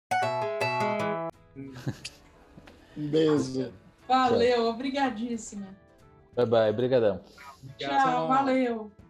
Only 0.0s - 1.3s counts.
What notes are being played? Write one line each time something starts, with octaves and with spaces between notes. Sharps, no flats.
F#5
B2 E5
G#3
B2 E5
G#3
E3